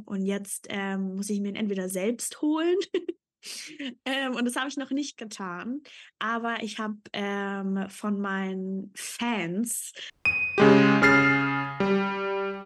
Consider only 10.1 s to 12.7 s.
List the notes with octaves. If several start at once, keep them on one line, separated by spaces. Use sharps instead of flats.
D#7
C#3 G#3 G4
C#3 G#4 F6 A6 C7
G3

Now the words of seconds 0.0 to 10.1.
und jetzt ähm, muss ich mir ihn entweder selbst holen. ähm, und das habe ich noch nicht getan. Aber ich habe ähm, von meinen Fans